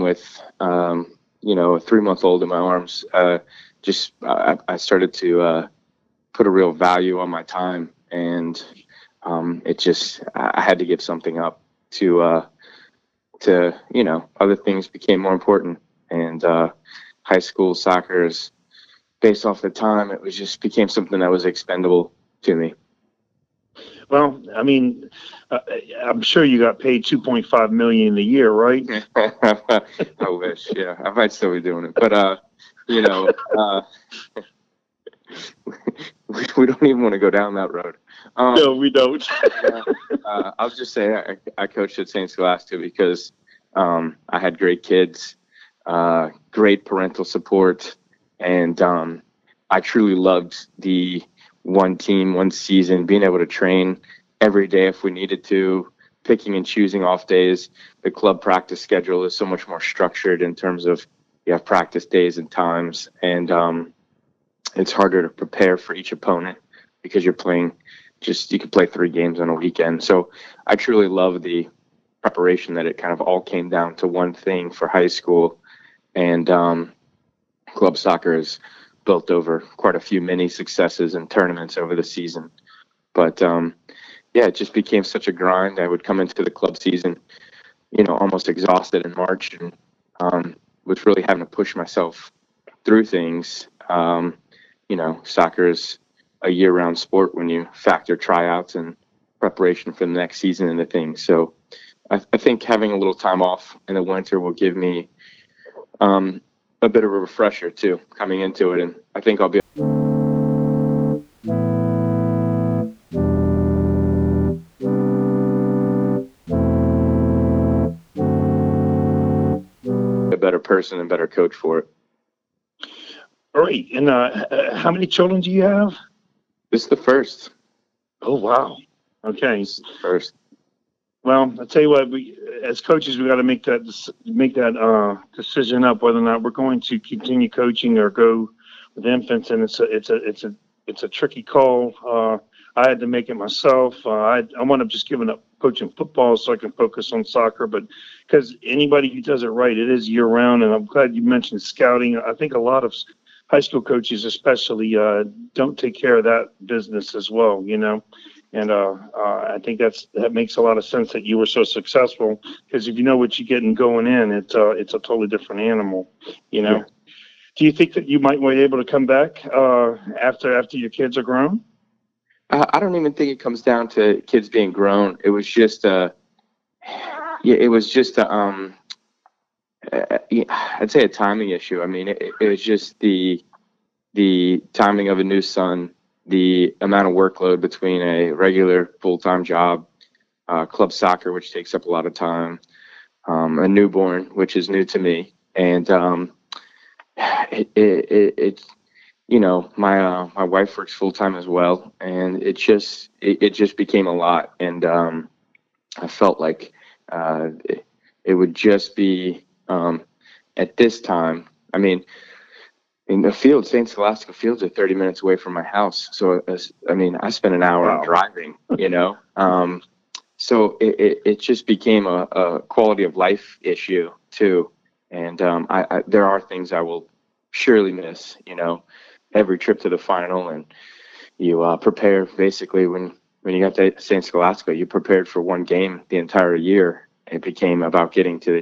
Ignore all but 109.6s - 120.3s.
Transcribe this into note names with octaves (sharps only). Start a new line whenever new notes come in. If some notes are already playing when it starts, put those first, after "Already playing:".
D3 A3 C4
A2 E3 B3 E4
E2 B2 G3 D4
C3 G3 B3 D4
E2 B2 A3 C4 E4
F#2 D3 A3 C4 F#4
B2 G3 B3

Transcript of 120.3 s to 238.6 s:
a better person and better coach for it. All right, and uh, how many children do you have? This is the first. Oh wow. Okay. The first. Well, I tell you what, we as coaches we got to make that make that uh, decision up whether or not we're going to continue coaching or go with infants, and it's a it's a it's a it's a tricky call. Uh, I had to make it myself. Uh, I I wound up just giving up coaching football so I can focus on soccer, but because anybody who does it right, it is year round, and I'm glad you mentioned scouting. I think a lot of high school coaches, especially, uh, don't take care of that business as well. You know. And uh, uh, I think that's that makes a lot of sense that you were so successful because if you know what you're getting going in, it's uh, it's a totally different animal, you know. Yeah. Do you think that you might be able to come back uh, after after your kids are grown? I, I don't even think it comes down to kids being grown. It was just a, yeah, it was just a, um, uh, I'd say a timing issue. I mean, it, it was just the, the timing of a new son, the amount of workload between a regular full-time job, uh, club soccer, which takes up a lot of time, um, a newborn, which is new to me, and um, it, it, it, it's you know, my uh, my wife works full time as well, and it just it, it just became a lot, and um, I felt like uh, it, it would just be um, at this time. I mean, in the field, Saint Scholastica Fields are 30 minutes away from my house, so I mean, I spent an hour Wow. driving, you know. Um, so it, it, it just became a, a quality of life issue too, and um, I, I there are things I will surely miss, you know every trip to the final and you uh, prepare basically when when you got to St. Scholastica, you prepared for one game the entire year. It became about getting to the